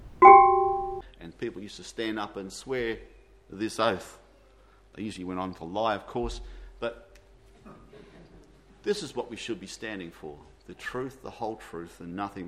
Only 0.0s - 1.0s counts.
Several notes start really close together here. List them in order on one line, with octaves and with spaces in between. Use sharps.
F#4 G5 G4